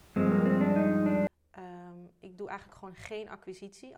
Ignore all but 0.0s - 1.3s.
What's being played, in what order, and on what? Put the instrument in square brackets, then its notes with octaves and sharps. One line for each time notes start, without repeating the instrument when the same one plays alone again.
[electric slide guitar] G2 F3 G#3 C4
A#3
C4
D4
D#4
D4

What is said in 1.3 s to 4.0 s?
Ehm, ik doe eigenlijk gewoon geen acquisitie.